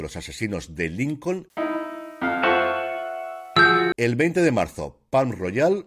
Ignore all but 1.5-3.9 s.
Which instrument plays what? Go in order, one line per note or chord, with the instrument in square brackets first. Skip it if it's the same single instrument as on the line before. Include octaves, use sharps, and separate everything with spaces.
[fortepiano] D#4 E4
F2 F5
[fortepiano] F4 A4 C5 [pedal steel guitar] E5 F#5 C#6
[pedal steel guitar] F3 F#4 [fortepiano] G#4 [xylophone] E6 G6